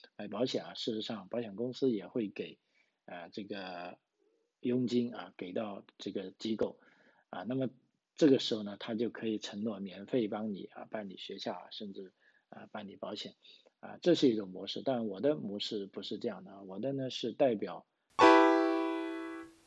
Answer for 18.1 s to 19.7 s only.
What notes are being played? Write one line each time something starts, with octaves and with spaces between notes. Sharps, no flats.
E4 G4 B4 A5 C#6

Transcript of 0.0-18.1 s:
买保险啊，事实上保险公司也会给啊这个佣金啊给到这个机构啊，那么这个时候呢，他就可以承诺免费帮你啊办理学校啊，甚至啊办理保险。啊，这是一种模式，但我的模式不是这样的，我的呢是代表